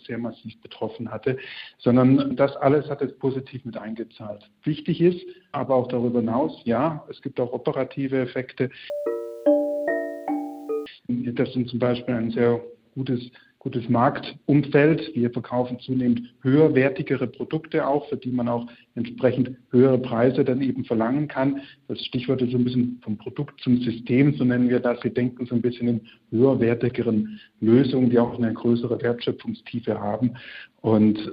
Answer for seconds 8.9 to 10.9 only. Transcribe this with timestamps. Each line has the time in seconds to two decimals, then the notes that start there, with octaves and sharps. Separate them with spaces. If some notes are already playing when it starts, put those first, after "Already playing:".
Already playing: D5
9.06 F4 A#4
9.46 D4 D5
9.88 F4 A#4 E5
10.28 D4 G5
10.69 A4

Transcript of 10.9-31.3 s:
Das sind zum Beispiel ein sehr gutes gutes Marktumfeld. Wir verkaufen zunehmend höherwertigere Produkte auch, für die man auch entsprechend höhere Preise dann eben verlangen kann. Das Stichwort ist so ein bisschen vom Produkt zum System, so nennen wir das. Wir denken so ein bisschen in höherwertigeren Lösungen, die auch eine größere Wertschöpfungstiefe haben. Und